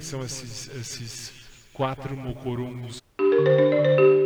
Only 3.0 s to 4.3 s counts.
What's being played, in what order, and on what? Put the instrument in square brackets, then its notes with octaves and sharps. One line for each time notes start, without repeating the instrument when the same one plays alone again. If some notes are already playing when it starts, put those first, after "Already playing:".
[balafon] D4 G4
A#4
D3
C5
D4 C5
D5
D3
C5
D4 G4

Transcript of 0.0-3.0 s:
são esses, esses quatro mocorongos